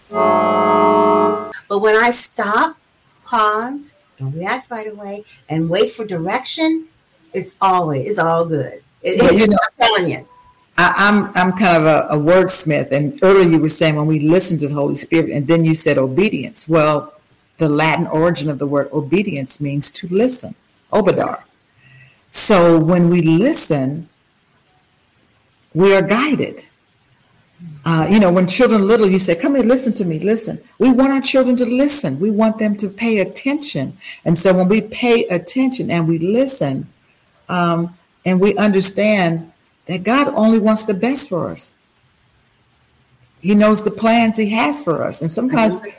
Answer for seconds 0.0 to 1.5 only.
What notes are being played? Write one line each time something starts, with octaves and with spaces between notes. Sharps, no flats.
G#2 F#3 A3 G#4